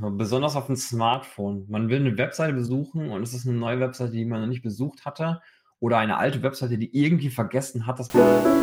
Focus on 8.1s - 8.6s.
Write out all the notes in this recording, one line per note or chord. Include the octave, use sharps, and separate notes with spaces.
B2 G#3 B3 D4 E4
C#4 E4